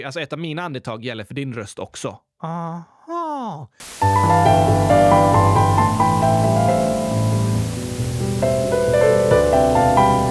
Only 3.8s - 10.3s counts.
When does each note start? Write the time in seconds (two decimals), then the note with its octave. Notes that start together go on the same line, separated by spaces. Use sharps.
4.02 G2 A5
4.16 B5
4.23 E3
4.30 F5 A5
4.46 G1 E5 G5
4.68 G1
4.89 G2 D5 F5
5.11 E3 G5 B5
5.34 G1 A5 C6
5.56 G1 G5 B5
5.77 A2 A5 C6
6.00 E3 G5 B5
6.22 A1 E5 G5
6.44 G3 E5
6.56 F5
6.66 A2 C5 E5
6.88 E3
7.11 A1
7.32 G3
7.55 E2
7.77 B2
7.98 E1
8.20 G3
8.42 E2 C5 E5
8.65 B2
8.72 B4
8.87 E1
8.93 D5
9.01 A4 C5
9.09 G3
9.31 D2 B4 D5
9.53 C3 E5 G5
9.75 E1 F5 A5
9.96 G3 G5 B5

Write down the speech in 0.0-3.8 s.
alltså ett av mina andetag gäller för din röst också. Aha.